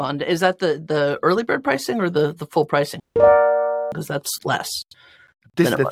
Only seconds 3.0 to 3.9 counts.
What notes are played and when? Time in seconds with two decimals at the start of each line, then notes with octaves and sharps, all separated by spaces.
3.16 A#4
3.20 D5
3.24 F#5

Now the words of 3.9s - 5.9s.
Because that's less. This is the was.